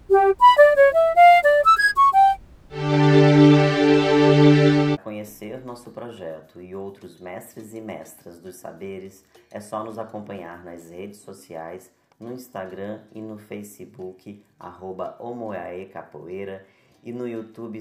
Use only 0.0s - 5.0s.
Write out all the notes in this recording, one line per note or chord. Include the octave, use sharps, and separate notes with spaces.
G4
B5
D5
C#5
E5
F5
D5
E6
G#6
C#6
G5
D3 D4 G4 A4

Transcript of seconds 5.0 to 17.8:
conhecer nosso projeto e outros mestres e mestras dos saberes, é só nos acompanhar nas redes sociais, no Instagram e no Facebook, arroba Capoeira e no YouTube